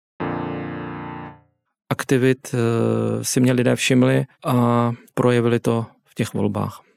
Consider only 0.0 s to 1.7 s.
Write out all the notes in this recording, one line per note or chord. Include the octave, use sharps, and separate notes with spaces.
F2 A#2 D3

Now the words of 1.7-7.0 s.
aktivit e, si mě lidé všimli a projevili to v těch volbách.